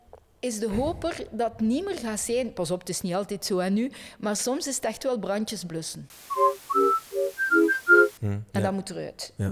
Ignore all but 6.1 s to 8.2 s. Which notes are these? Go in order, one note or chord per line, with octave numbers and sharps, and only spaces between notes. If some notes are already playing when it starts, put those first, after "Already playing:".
C#6
G4 C#5 C6
C#6
C#4 G4 A#4 E6
G4 A#4 C#5
G6
C#4 E4 G#4 F6
G6
F4 G#4 C5 F6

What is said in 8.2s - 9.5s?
en ja. dat moet eruit. Ja.